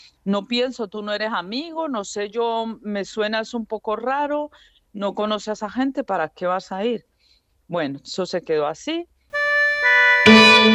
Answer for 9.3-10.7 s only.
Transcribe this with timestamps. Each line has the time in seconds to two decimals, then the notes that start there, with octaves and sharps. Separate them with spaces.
9.34 D5
9.84 B4
10.27 A3 B4 D6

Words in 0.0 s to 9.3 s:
no pienso, tú no eres amigo, no sé, yo me suenas un poco raro, no conoces a esa gente, ¿para qué vas a ir? Bueno, eso se quedó así.